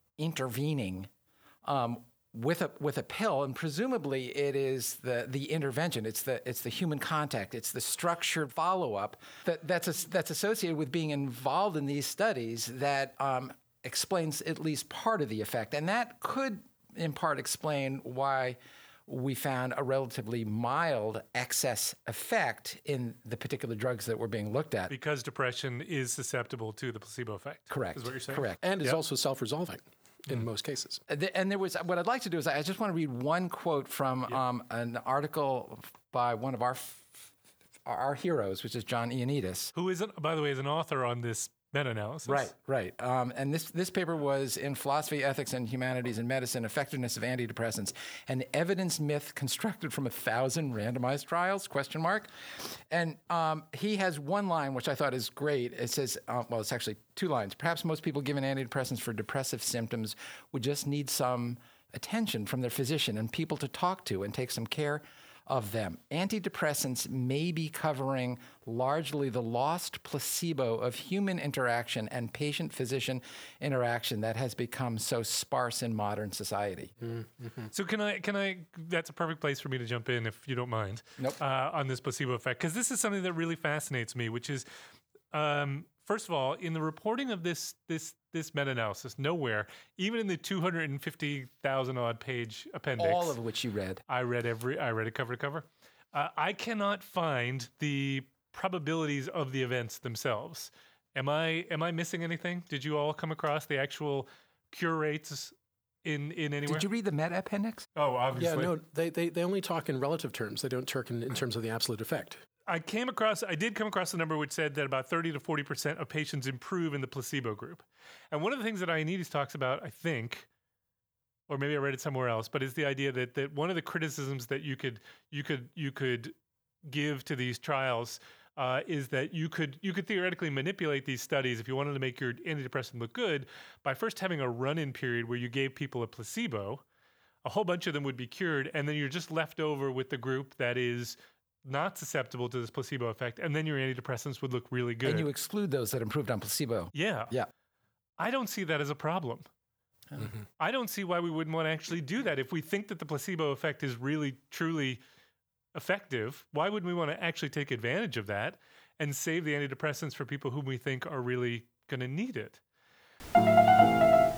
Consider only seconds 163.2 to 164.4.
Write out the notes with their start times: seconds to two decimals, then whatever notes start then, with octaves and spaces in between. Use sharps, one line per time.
163.35 A2 F#3 A3 F5
163.47 E5
163.57 F5
163.68 F#5
163.79 C3 E3 A3 F5
164.01 E5
164.13 E5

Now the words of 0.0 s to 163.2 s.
intervening um, with a with a pill, and presumably it is the the intervention. It's the it's the human contact. It's the structured follow up that that's as that's associated with being involved in these studies that um, explains at least part of the effect, and that could in part explain why we found a relatively mild excess effect in the particular drugs that were being looked at. Because depression is susceptible to the placebo effect. Correct. Is what you're saying? Correct. and it's Yep. also self-resolving in most cases. And there was what I'd like to do is I just want to read one quote from um, an article by one of our f- our heroes, which is John Ioannidis. Who is, by the way, is an author on this meta-analysis. Right, right. Um, and this this paper was in Philosophy, Ethics, and Humanities and Medicine: Effectiveness of Antidepressants, an evidence myth constructed from a thousand randomized trials? Question mark. And um, he has one line which I thought is great. It says, uh, well, it's actually two lines. Perhaps most people given antidepressants for depressive symptoms would just need some attention from their physician and people to talk to and take some care of them. Antidepressants may be covering largely the lost placebo of human interaction and patient physician interaction that has become so sparse in modern society. So can I? Can I? That's a perfect place for me to jump in, if you don't mind. Nope. Uh, on this placebo effect, because this is something that really fascinates me, which is, um, first of all, in the reporting of this this this meta-analysis, nowhere, even in the two hundred and fifty thousand odd page appendix, All of which you read. I read every. I read it cover to cover. Uh, I cannot find the probabilities of the events themselves. Am I am I missing anything? Did you all come across the actual cure rates in in anywhere? Did you read the meta appendix? Oh, obviously. Yeah, no, they, they, they only talk in relative terms. They don't talk in, in terms of the absolute effect. I came across, I did come across a number which said that about 30 to 40% of patients improve in the placebo group. And one of the things that Ioannidis talks about, I think, or maybe I read it somewhere else, but is the idea that, that one of the criticisms that you could, you could, you could give to these trials uh, is that you could you could theoretically manipulate these studies if you wanted to make your antidepressant look good by first having a run-in period where you gave people a placebo, a whole bunch of them would be cured, and then you're just left over with the group that is not susceptible to this placebo effect, and then your antidepressants would look really good. And you exclude those that improved on placebo. yeah. Yeah. I don't see that as a problem. I don't see why we wouldn't want to actually do that. If we think that the placebo effect is really, truly effective, why wouldn't we want to actually take advantage of that and save the antidepressants for people whom we think are really going to need it?